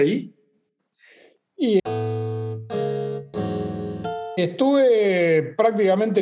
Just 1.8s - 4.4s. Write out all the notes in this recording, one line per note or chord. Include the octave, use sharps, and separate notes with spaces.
A2 A3 B3
C#3 G#3 A#3
E2 G#2 F#3
A4 F5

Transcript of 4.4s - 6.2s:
estuve prácticamente